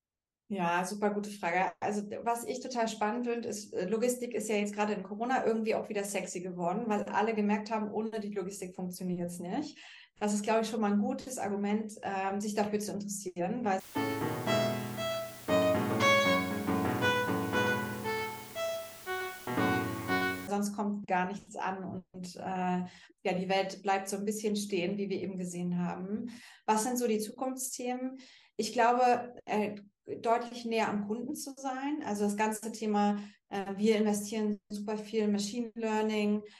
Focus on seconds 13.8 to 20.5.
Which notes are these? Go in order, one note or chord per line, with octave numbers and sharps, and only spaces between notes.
A2 C#3 A4
B2 D#3
G#2 B2 E5
E5
F#2 A2 D#5
G#2 B2
A2
G#2 C#5
F#2
G#2
F#2 A2
G#2 B2
G#2 B4
F#2 A2
G#2 B2 B4
A4
E5
F#4
B2
F#2 A2 F#4
F#2 F#4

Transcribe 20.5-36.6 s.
sonst kommt gar nichts an und äh, ja, die Welt bleibt so ein bisschen stehen, wie wir eben gesehen haben. Was sind so die Zukunftsthemen? Ich glaube, äh, deutlich näher am Kunden zu sein. Also das ganze Thema, äh, wir investieren super viel in Machine Learning,